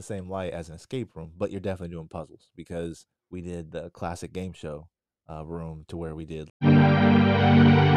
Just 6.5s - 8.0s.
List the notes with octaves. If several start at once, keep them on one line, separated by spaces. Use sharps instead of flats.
G2 D3 G3 A#3 G5
F#5